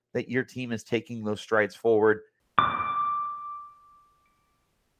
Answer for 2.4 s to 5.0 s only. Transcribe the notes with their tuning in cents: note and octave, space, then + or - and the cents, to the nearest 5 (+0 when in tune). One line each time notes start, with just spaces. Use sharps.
D6 +0